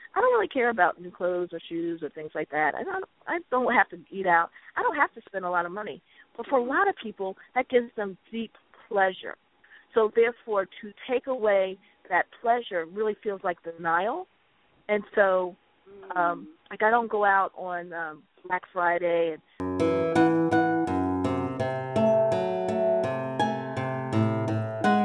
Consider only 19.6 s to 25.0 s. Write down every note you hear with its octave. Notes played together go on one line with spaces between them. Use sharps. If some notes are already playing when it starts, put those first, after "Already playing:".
Already playing: F#2
E3
E3 F#5
E3 F#5
F#2
C3
C3
A3
F#3
A3
C3
A3 G#5
C3
A2
A2
G#3 F#5